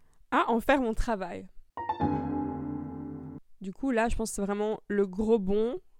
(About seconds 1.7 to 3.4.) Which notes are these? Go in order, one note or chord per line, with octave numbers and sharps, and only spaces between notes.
A#5
A5
F1 D#2 D3 G#5